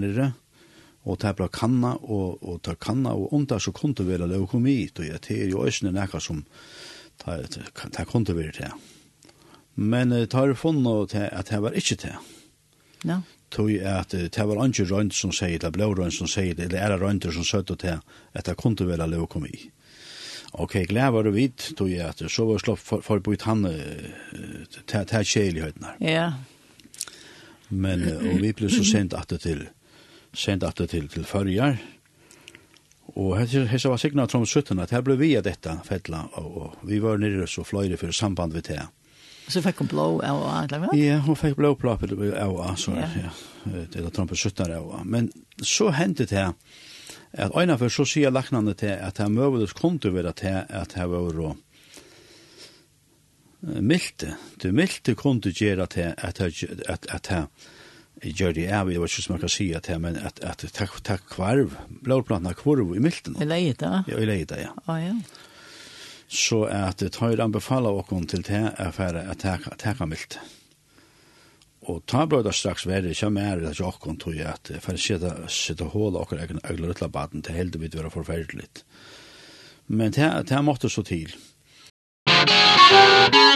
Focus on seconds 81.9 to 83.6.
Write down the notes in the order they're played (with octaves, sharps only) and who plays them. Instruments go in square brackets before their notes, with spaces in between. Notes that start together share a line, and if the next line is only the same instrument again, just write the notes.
[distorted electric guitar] D3 F3
F#3 G#4
[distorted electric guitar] F4 F#4 [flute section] C#6
[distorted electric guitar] B2 G#3 [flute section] G4 G5
[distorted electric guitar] C#4 [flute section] G#4 A5 B5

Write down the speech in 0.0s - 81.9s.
nere og det ble kanna og, og ta kanna og om det så kom det være leukomi og det er jo også noe som det kom det være til. Men det har funnet at det var ikke til. Ja. No tog at det var ikke rønt som sier det, blå rønt som sier det, eller er det rønter som søtt og til, at det kunne være leukomi. Ok, glad var det vidt, tog jeg at så var slått for, for forbudt han til kjeligheten her. Ja. Men, og vi ble så sendt at det til, sendt at det til, til førjar, Og hessa var signat trom 17 at her ble vi av dette fettla, og, og vi var nere så fløyre for samband vi til. Så fikk hun blå av og eller hva? Ja, hun fikk blå plapp av og så ja. Det er Trump 17 av Men så hendte det at øyne for så sier laknande til at det møvedes konto ved at her, at her var og milte, du milte kunde gjøre at her, at her, at, at her, gjør det av, jeg vet ikke som man kan si at her, men at, at takk, takk kvarv, blåplantene kvarv i milten. I leida? Ja, i leida, ja. Å, ja så at det tøyre anbefaler åkken til det er færre at teka milt. Og ta brøyda straks verre, ikke mer at jeg åkken tog at for å sitte hål åkken egen øgler utla baden, det heldig vidt være forferdelig. Men det, det måtte så til.